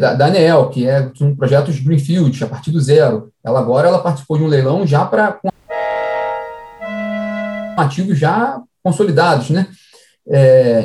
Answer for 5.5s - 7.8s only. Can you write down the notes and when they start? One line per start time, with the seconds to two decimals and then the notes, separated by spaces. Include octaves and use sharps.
5.70 A#4 C5 D#5 E5 G#5 A#5
6.80 G#3 E5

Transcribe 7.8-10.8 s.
ativos já consolidados, né? É,